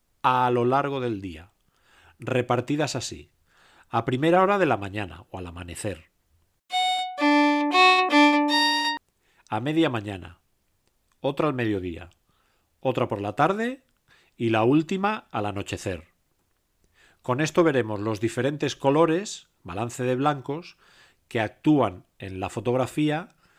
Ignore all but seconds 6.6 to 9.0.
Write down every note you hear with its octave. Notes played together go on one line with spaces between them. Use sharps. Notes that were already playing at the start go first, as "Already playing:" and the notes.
F#5
D4
F#4
D4
A#5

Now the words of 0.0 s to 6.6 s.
a lo largo del día, repartidas así, a primera hora de la mañana o al amanecer,